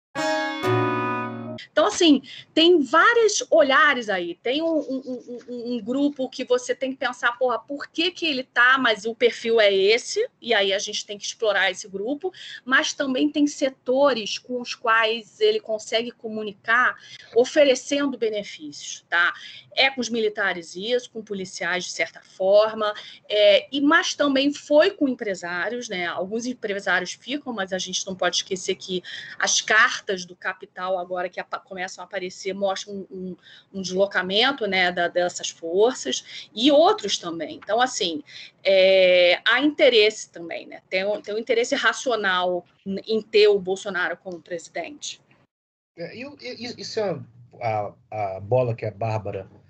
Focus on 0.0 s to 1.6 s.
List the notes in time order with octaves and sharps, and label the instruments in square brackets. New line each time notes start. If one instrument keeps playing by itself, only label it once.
[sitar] C#4 D#4 [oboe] G#5
[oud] A#2 D4 F#4 [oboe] B3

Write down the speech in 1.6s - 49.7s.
Então, assim, tem vários olhares aí. Tem um, um, um, um grupo que você tem que pensar, porra, por que, que ele tá, mas o perfil é esse, e aí a gente tem que explorar esse grupo, mas também tem setores com os quais ele consegue comunicar, oferecendo benefícios, tá? É com os militares isso, com policiais de certa forma, é, e mas também foi com empresários, né? Alguns empresários ficam, mas a gente não pode esquecer que as cartas do capital agora que começam a aparecer mostram um, um deslocamento, né, da, dessas forças e outros também. Então, assim, é, há interesse também, né? Tem um, tem um interesse racional em ter o Bolsonaro como presidente. É, isso é a, a bola que a Bárbara